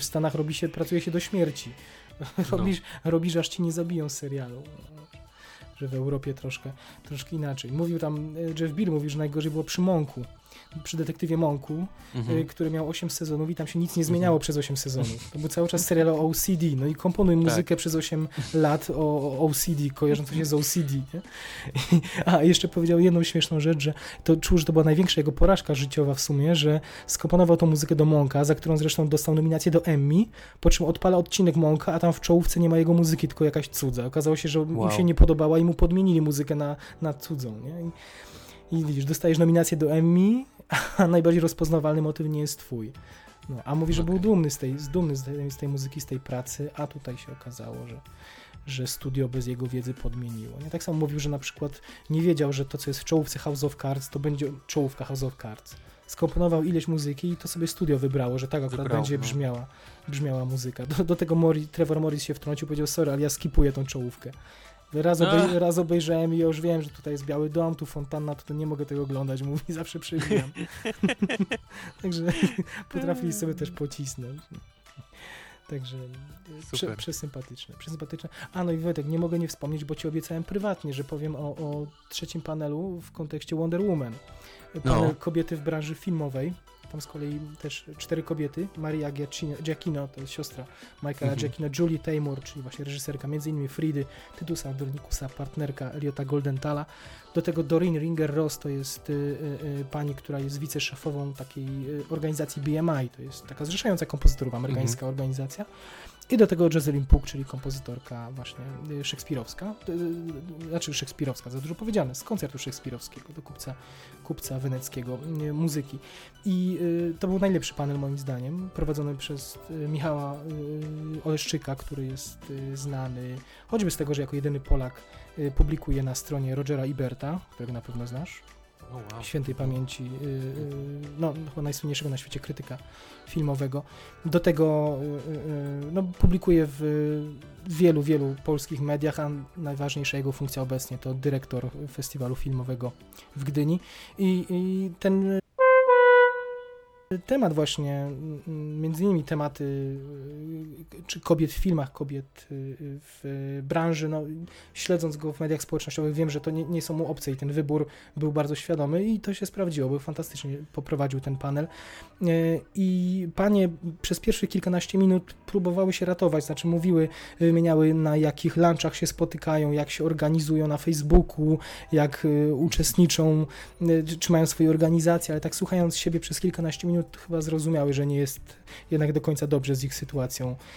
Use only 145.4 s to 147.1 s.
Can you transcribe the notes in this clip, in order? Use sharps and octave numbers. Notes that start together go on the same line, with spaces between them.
C5
B4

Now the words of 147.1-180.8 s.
temat właśnie, między innymi tematy y, czy kobiet w filmach, kobiet y, w branży, no, śledząc go w mediach społecznościowych wiem, że to nie, nie są mu obce i ten wybór był bardzo świadomy i to się sprawdziło, bo fantastycznie poprowadził ten panel. E, I panie przez pierwszych kilkanaście minut próbowały się ratować, znaczy mówiły, wymieniały na jakich lunchach się spotykają, jak się organizują na Facebooku, jak y, uczestniczą, y, czy- mają swoje organizacje, ale tak słuchając siebie przez kilkanaście minut chyba zrozumiały, że nie jest jednak do końca dobrze z ich sytuacją